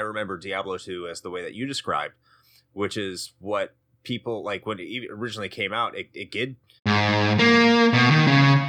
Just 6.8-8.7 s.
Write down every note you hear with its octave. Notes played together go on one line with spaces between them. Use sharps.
G#2
A#3
B2
D#3
C#3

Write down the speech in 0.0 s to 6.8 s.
remember Diablo 2 as the way that you described, which is what people like when it originally came out, it, it did,